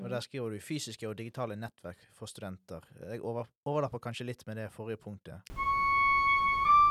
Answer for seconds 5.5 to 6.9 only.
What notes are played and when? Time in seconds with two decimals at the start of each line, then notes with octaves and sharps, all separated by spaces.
5.58 C#6
6.65 D6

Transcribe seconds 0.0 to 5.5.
Og Der skriver du fysiske og digitale nettverk for studenter. Jeg over, overlapper kanskje litt med det forrige punktet.